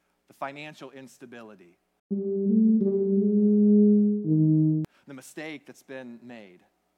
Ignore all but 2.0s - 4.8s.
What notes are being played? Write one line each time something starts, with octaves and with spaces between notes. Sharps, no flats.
G3
A3
G3
G#3
D#3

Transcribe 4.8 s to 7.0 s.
the mistake that's been made,